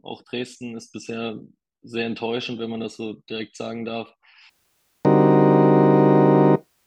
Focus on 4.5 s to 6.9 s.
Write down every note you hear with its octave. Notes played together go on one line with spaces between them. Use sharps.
D3 G3 C4 D#4 F#4 A#4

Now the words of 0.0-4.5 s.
Auch Dresden ist bisher sehr enttäuschend, wenn man das so direkt sagen darf.